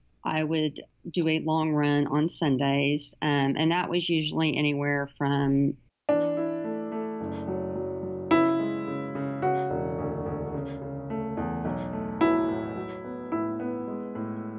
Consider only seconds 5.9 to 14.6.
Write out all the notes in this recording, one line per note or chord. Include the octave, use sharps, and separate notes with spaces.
E3 D4
E4
A3
A3
F#1
F#3
F#3
F#3
C#3 E4
G#3
C#3
C#3
C#3 F#4
E1
D2
D2
C#3
C#3
A3
E2
B1
A3
F#3 E4
A2
F#3
B3
A2 E4
B3
G#3
A2